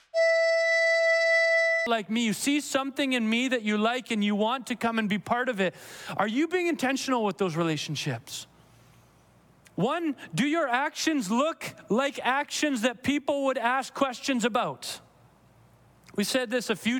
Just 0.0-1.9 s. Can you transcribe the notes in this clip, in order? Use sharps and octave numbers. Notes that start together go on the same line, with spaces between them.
E5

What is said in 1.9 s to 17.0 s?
like me. You see something in me that you like and you want to come and be part of it. Are you being intentional with those relationships? One, do your actions look like actions that people would ask questions about? We said this a few